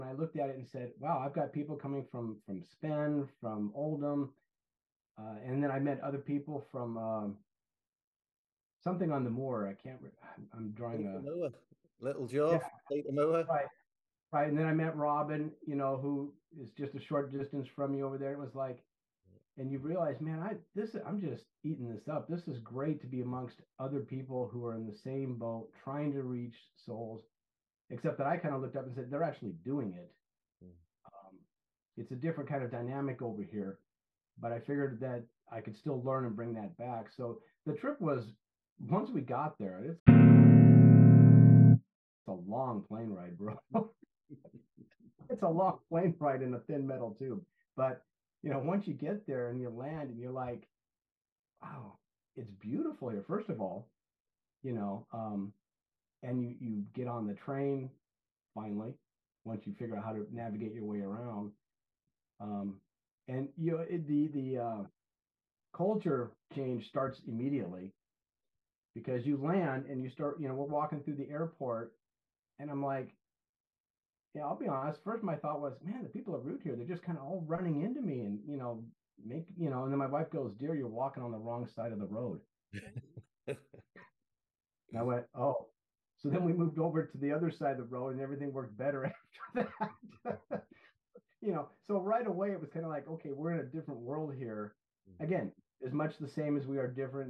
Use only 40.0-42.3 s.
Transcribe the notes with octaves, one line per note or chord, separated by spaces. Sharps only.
A#2 D#3 F#3 A3 A#3 C4